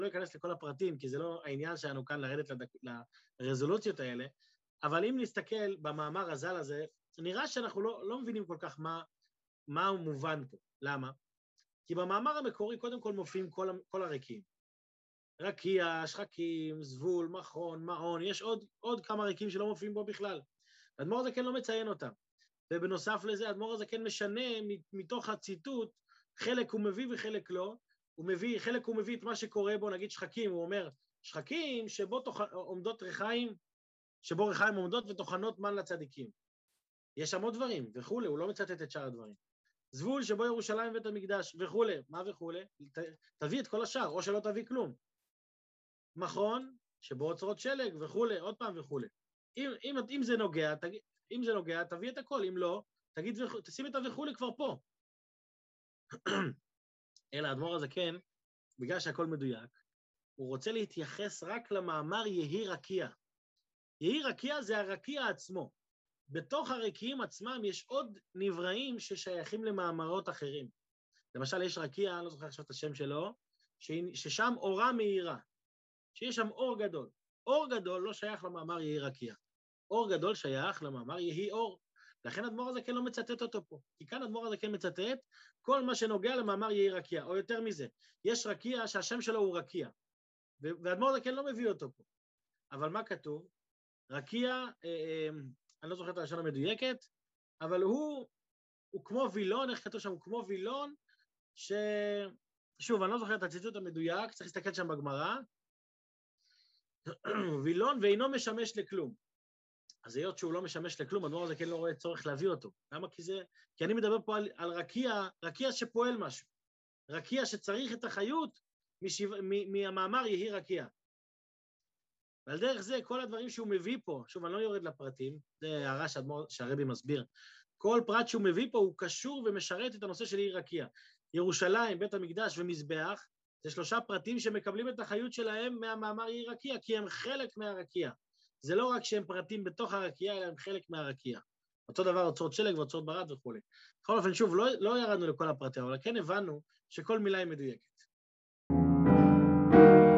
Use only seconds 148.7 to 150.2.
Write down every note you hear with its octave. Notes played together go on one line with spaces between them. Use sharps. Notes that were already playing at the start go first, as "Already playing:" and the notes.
Already playing: E2 C#3 F3
F2 D3 G3 B3
D#3 G3 A#3 D#4 F#4